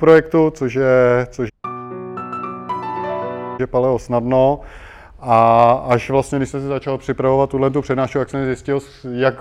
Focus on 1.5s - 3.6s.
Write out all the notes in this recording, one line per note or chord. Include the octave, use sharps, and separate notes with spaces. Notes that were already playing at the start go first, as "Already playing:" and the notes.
B2 D6
F#3
B2 E6
E6
F#3 D6
B2 B5
A5
F#3 A5
D5
E5
B2 B4